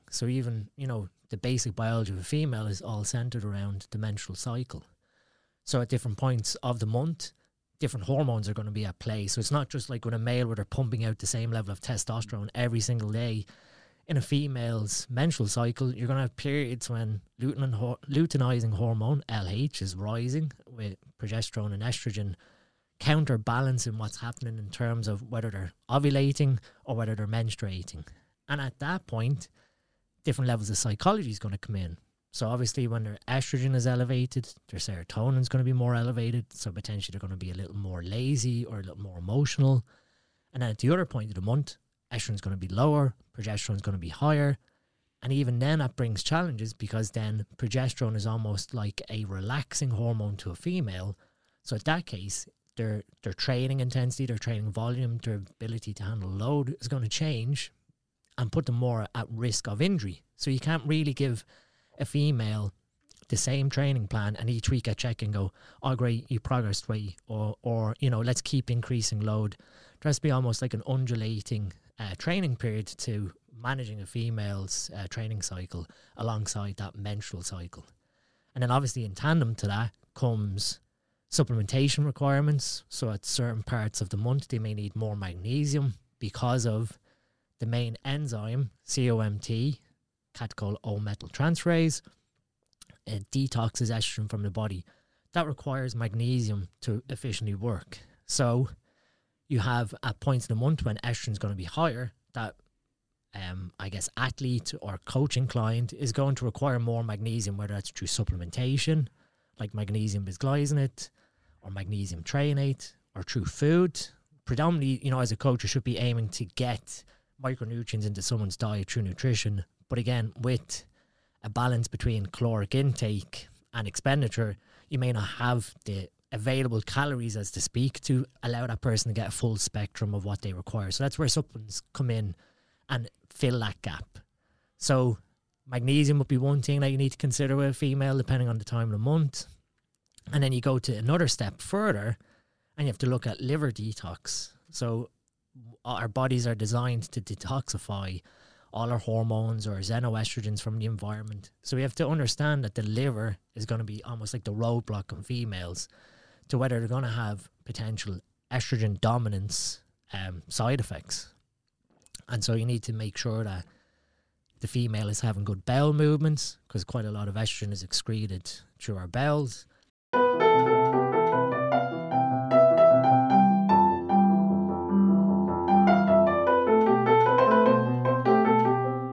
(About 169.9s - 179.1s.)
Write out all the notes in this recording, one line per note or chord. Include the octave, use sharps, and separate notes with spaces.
B3 B4
E3
A4
C3
A4
C3
B3 G4
E3 A4
C3 B4
C3 D5
B3 F5
E3
C3 G5
C3
B3 E5
E3
E5
C3
G5
C3
G3 G5
E3
F2 A5
F2
G3 G5
E3
F2
F2
G3
E3
F2
F2
G3 G5
E3 F5
F2 E5
F2 D5
C4 B4
A3 A4
B2 G4
B2 A4
C4 B4
C5
A3
B4
B2 C5
B2
C4 C5
A3 G4
B2 A4
B2 G4
C4